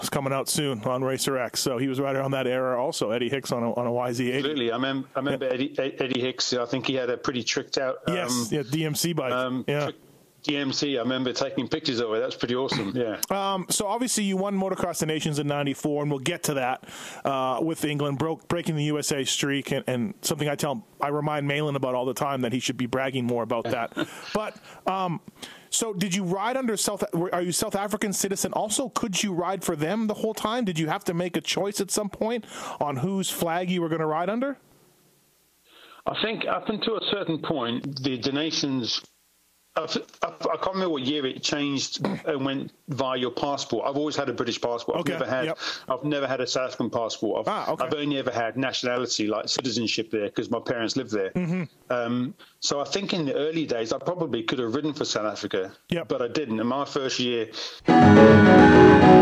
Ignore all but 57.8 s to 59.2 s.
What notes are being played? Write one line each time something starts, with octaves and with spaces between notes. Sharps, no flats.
E3 B3
G#2
E3 A3 C#4
G#2
F#3 B3 D#4
E2
B2 G#3 D#4
F#2
D#3 F#3 B3 D#4